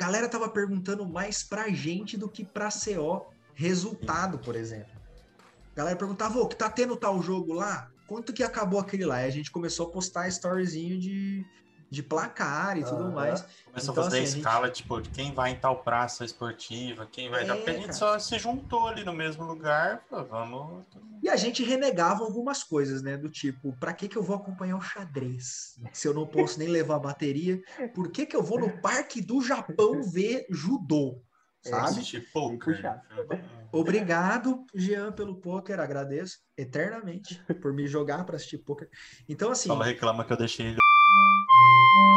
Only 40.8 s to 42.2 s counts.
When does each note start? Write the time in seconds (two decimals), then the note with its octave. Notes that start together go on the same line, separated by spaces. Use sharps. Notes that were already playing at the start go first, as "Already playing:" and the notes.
Already playing: D6
41.07 G3
41.49 B2 C6
41.90 G3